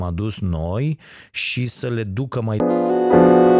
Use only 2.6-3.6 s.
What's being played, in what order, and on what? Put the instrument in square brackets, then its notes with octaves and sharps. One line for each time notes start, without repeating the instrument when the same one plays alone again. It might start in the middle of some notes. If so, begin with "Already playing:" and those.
Already playing: [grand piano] F3 B3 D4 G#4 B4
[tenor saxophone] F4
F#4
[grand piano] F3 B3 D4 G#4 B4